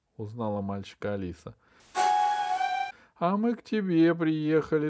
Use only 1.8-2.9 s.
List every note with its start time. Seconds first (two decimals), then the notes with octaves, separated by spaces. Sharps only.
1.96 F#5 G#5
2.58 G5